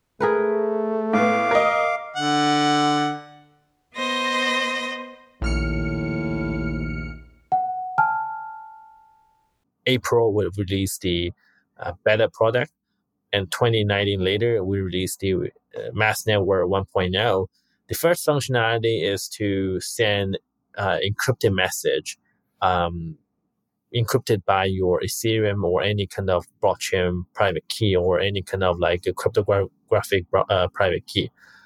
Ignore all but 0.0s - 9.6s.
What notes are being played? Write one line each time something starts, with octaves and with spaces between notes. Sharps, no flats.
A3 G#4 A#4 B4
A2 B3 F5 D6
A#4 D#5
D3 F#5
B3 C5 D#5 A#6
A#1 D#2 A2 F6 C#7
F#5
G#5 A5 F6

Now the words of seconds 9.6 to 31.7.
April, we released the uh, beta product. And 2019 later, we released the uh, Mask Network 1.0. The first functionality is to send uh, encrypted message, um, encrypted by your Ethereum or any kind of blockchain private key or any kind of like a cryptographic uh, private key.